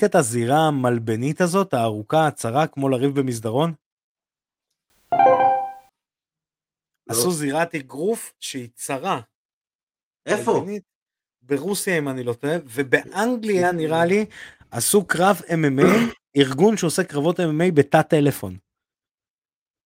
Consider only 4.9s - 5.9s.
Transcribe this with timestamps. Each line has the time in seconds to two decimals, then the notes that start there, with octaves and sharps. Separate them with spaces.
5.12 F5
5.19 G5
5.26 C5
5.33 B5
5.40 G5